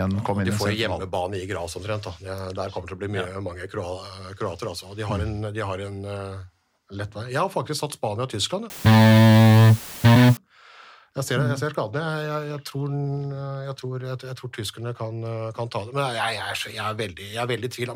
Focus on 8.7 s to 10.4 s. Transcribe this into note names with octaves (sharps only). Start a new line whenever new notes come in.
A2
A#2
B2